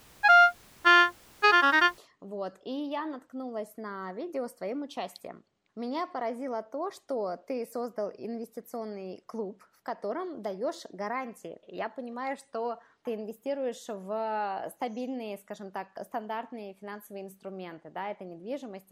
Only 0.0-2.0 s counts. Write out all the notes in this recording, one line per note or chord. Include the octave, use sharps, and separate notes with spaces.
G#5
F5
F4
G#4
F4
C#4
D#4
F4